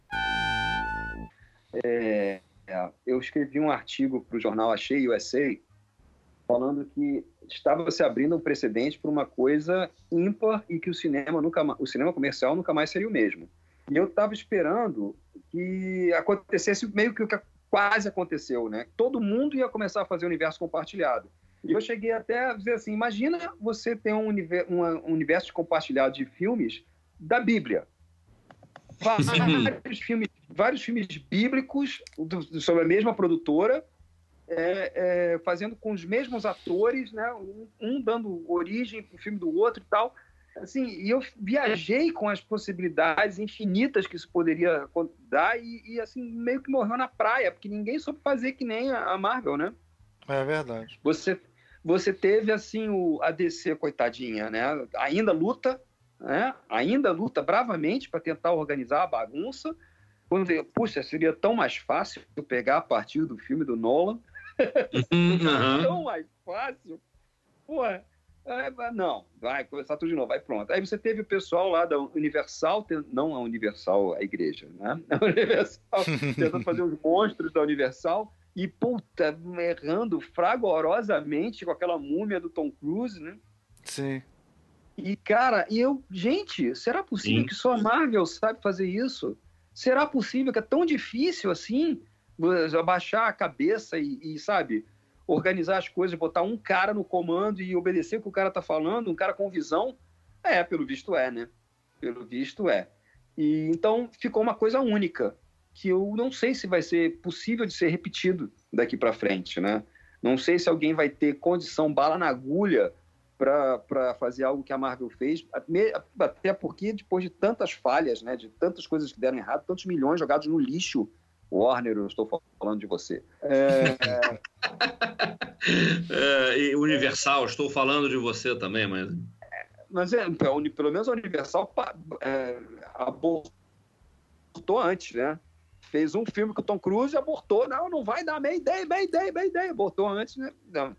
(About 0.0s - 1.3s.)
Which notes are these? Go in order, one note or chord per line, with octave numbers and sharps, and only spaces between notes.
A1 G5 A5 F#6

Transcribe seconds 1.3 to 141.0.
é, eu escrevi um artigo para o jornal Achei USA falando que estava se abrindo um precedente para uma coisa ímpar e que o cinema nunca o cinema comercial nunca mais seria o mesmo. E eu estava esperando que acontecesse meio que o que quase aconteceu, né? Todo mundo ia começar a fazer universo compartilhado. E eu cheguei até a dizer assim: imagina você ter um universo compartilhado de filmes da Bíblia vários filmes, vários filmes bíblicos do, sobre a mesma produtora, é, é, fazendo com os mesmos atores, né? Um, um dando origem para o filme do outro e tal. Assim, e eu viajei com as possibilidades infinitas que isso poderia dar e, e, assim meio que morreu na praia, porque ninguém soube fazer que nem a Marvel, né? É verdade. Você você teve assim o a DC coitadinha, né? Ainda luta, né, ainda luta bravamente para tentar organizar a bagunça. Quando, puxa, seria tão mais fácil eu pegar a partir do filme do Nolan. Uhum. tão mais fácil. Pô, é, não, vai começar tudo de novo, vai pronto. Aí você teve o pessoal lá da Universal, não a Universal, a igreja, né? A Universal tentando fazer os monstros da Universal e, puta, errando fragorosamente com aquela múmia do Tom Cruise, né? Sim. E, cara, e eu, gente, será possível Sim. que só a Marvel sabe fazer isso? Será possível que é tão difícil assim abaixar a cabeça e, e, sabe, organizar as coisas, botar um cara no comando e obedecer o que o cara tá falando, um cara com visão? É, pelo visto é, né? Pelo visto é. E então ficou uma coisa única, que eu não sei se vai ser possível de ser repetido daqui para frente, né? Não sei se alguém vai ter condição, bala na agulha, para fazer algo que a Marvel fez, até porque depois de tantas falhas, né, de tantas coisas que deram errado, tantos milhões jogados no lixo, Warner, eu estou falando de você. É... é, Universal, estou falando de você também, mas. Mas é, pelo menos a Universal é, abortou antes, né? Fez um filme com o Tom Cruise e abortou. Não, não vai dar meia ideia, meia ideia, meia ideia. Abortou antes, né? Não.